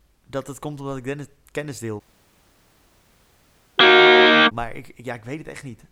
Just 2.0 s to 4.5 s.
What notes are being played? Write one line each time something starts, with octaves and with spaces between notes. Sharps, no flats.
A#3 D#4 F#4